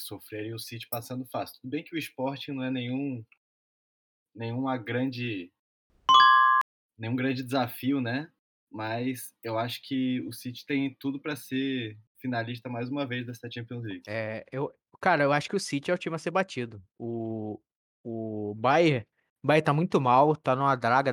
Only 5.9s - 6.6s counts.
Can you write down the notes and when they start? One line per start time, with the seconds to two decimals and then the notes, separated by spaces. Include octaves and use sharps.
6.09 C6
6.14 D6
6.20 G#6